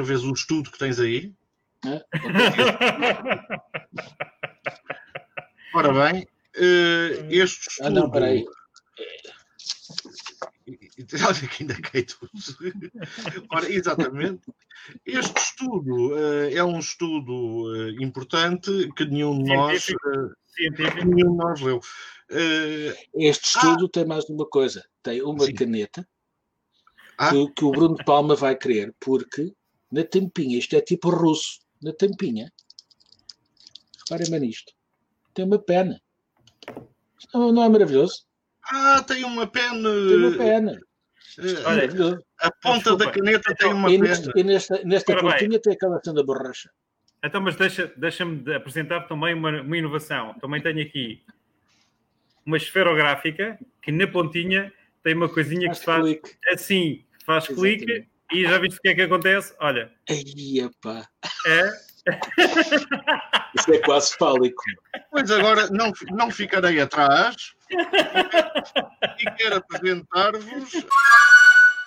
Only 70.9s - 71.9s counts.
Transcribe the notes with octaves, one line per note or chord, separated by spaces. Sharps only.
C#6
F6
G#6
D6
F#6